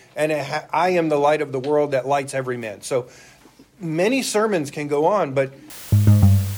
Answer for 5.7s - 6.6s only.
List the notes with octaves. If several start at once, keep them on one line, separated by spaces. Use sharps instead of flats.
G#2
G#2
G2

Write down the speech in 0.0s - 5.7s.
and I am the light of the world that lights every man. So many sermons can go on, but